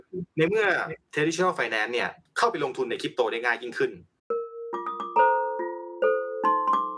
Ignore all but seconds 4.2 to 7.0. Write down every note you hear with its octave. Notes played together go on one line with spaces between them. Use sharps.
A#4
F4 D6
D#6
D6
A4 C5 A#5
F4
A4 C5
D#4 C6
C6
D6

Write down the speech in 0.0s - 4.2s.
ในเมื่อ traditional finance เนี่ยเข้าไปลงทุนในคริปโตได้ง่ายยิ่งขึ้น